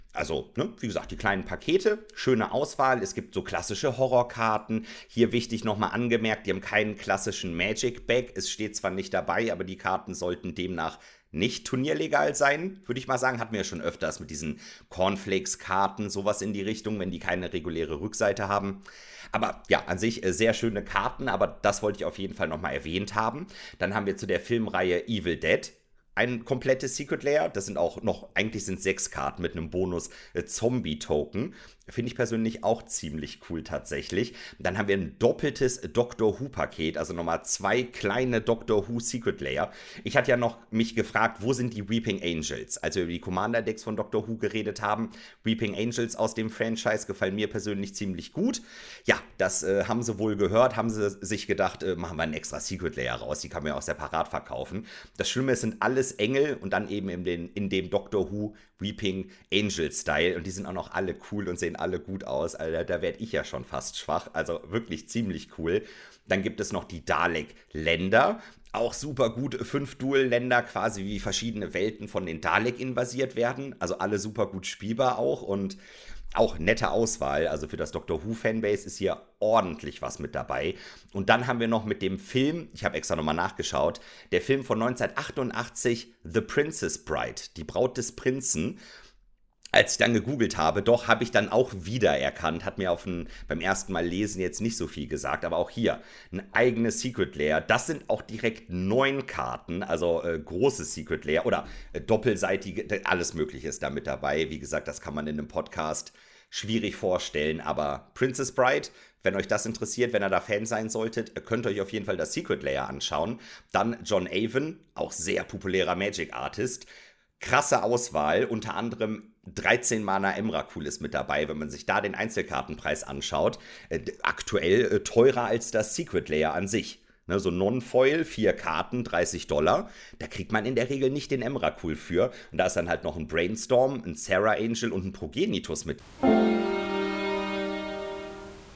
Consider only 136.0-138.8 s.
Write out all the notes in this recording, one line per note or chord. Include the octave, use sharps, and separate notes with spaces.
G3 A3 C4 D#4 F4 F5 F#5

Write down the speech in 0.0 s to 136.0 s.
Also, ne, wie gesagt, die kleinen Pakete, schöne Auswahl. Es gibt so klassische Horrorkarten. Hier wichtig nochmal angemerkt, die haben keinen klassischen Magic Bag. Es steht zwar nicht dabei, aber die Karten sollten demnach nicht turnierlegal sein, würde ich mal sagen. Hatten wir ja schon öfters mit diesen Cornflakes-Karten, sowas in die Richtung, wenn die keine reguläre Rückseite haben. Aber ja, an sich äh, sehr schöne Karten, aber das wollte ich auf jeden Fall nochmal erwähnt haben. Dann haben wir zu der Filmreihe Evil Dead ein komplettes Secret Layer. Das sind auch noch, eigentlich sind sechs Karten mit einem Bonus äh, Zombie-Token. Finde ich persönlich auch ziemlich cool tatsächlich. Dann haben wir ein doppeltes Doctor Who-Paket, also nochmal zwei kleine Doctor Who Secret Layer. Ich hatte ja noch mich gefragt, wo sind die Weeping Angels? Als wir über die Commander-Decks von Doctor Who geredet haben. Weeping Angels aus dem Franchise gefallen mir persönlich ziemlich gut. Ja, das äh, haben sie wohl gehört, haben sie sich gedacht, äh, machen wir einen extra Secret Layer raus. Die kann man ja auch separat verkaufen. Das Schlimme ist, sind alles Engel und dann eben in, den, in dem Doctor Who Weeping Angel Style. Und die sind auch noch alle cool und sehen alle gut aus. Also da werde ich ja schon fast schwach. Also wirklich ziemlich cool. Dann gibt es noch die Dalek-Länder. Auch super gut. Fünf Dual-Länder, quasi wie verschiedene Welten von den Dalek invasiert werden. Also alle super gut spielbar auch. Und auch nette Auswahl. Also für das Doctor Who Fanbase ist hier ordentlich was mit dabei. Und dann haben wir noch mit dem Film, ich habe extra nochmal nachgeschaut, der Film von 1988, The Princess Bride, die Braut des Prinzen als ich dann gegoogelt habe, doch habe ich dann auch wiedererkannt, hat mir auf ein, beim ersten Mal lesen jetzt nicht so viel gesagt, aber auch hier ein eigenes Secret Layer. Das sind auch direkt neun Karten, also äh, großes Secret Layer oder äh, doppelseitige, alles Mögliche ist da mit dabei. Wie gesagt, das kann man in einem Podcast schwierig vorstellen, aber Princess Bride, wenn euch das interessiert, wenn ihr da Fan sein solltet, könnt ihr euch auf jeden Fall das Secret Layer anschauen. Dann John Avon, auch sehr populärer Magic Artist krasse Auswahl, unter anderem 13 Mana Emrakul ist mit dabei, wenn man sich da den Einzelkartenpreis anschaut. Äh, aktuell äh, teurer als das Secret Layer an sich. Ne, so Non-Foil, vier Karten, 30 Dollar. Da kriegt man in der Regel nicht den Emrakul für. Und da ist dann halt noch ein Brainstorm, ein Sarah Angel und ein Progenitus mit